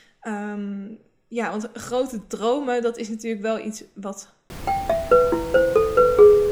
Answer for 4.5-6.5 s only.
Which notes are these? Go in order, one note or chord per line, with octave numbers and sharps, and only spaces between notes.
G5
E5
B4
E4
C5
A4
B4
G#4